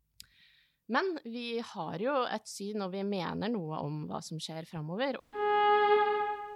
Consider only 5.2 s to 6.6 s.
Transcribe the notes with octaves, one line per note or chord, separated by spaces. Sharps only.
G#4